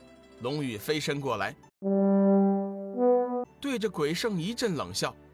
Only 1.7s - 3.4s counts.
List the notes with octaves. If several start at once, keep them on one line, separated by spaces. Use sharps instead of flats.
G3
B3